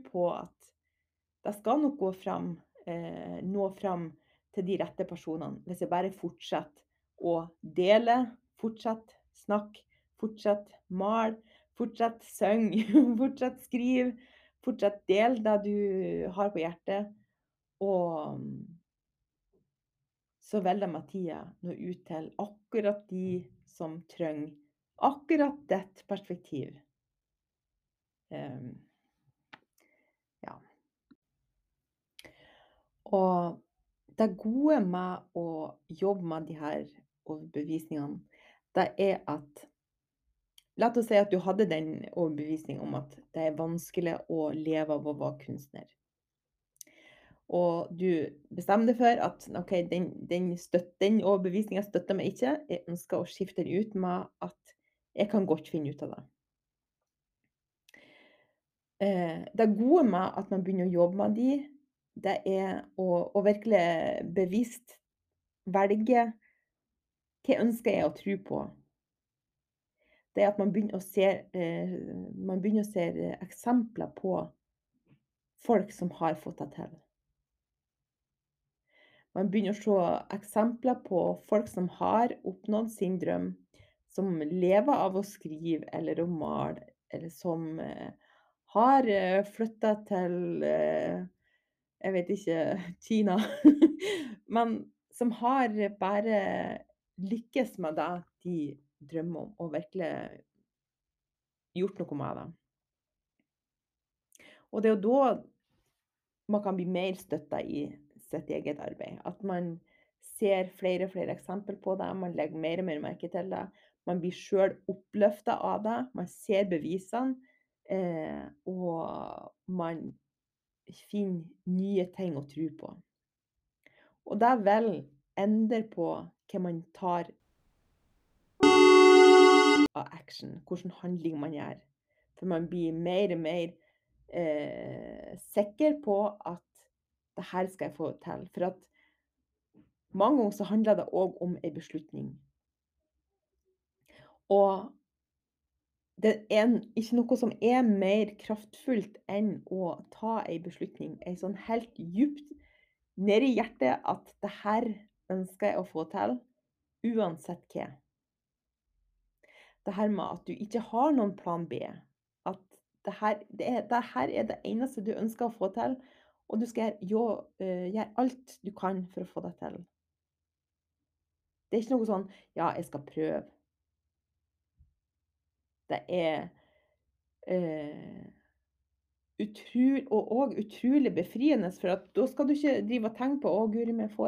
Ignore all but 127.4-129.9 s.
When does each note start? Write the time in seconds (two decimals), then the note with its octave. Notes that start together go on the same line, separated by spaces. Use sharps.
128.63 D4 F#4 G#4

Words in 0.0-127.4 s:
på at det skal nok gå fram, eh, nå fram til de rette personene, hvis jeg bare fortsetter å dele. fortsetter snakke, fortsetter mal, fortsetter synge, fortsetter skrive, fortsetter del det du har på hjertet. Og så velger tida nå ut til akkurat de som trenger akkurat ditt perspektiv. Um, ja. Og det gode med å jobbe med de her overbevisningene, det er at La oss si at du hadde den overbevisningen om at det er vanskelig å leve av å være kunstner. Og du bestemmer deg for at OK, den, den, den overbevisninga støtter meg ikke. Jeg ønsker å skifte den ut med at jeg kan godt finne ut av det. Eh, det gode med at man begynner å jobbe med de, det er å, å virkelig bevisst velge hva ønsker jeg å tro på? Det er at man begynner å se, eh, man begynner å se eksempler på folk som har fått det til. Man begynner å se eksempler på folk som har oppnådd sin drøm, som lever av å skrive eller å male, eller som eh, har eh, flytta til jeg vet ikke Kina. Men som har bare lykkes med det de drømmer om, og virkelig gjort noe med det. Og det er jo da man kan bli mer støtta i sitt eget arbeid. At man ser flere og flere eksempler på det, man legger mer og mer merke til det. Man blir sjøl oppløfta av det, man ser bevisene, eh, og man finner nye ting å tro på. Og det vil endre på hva man tar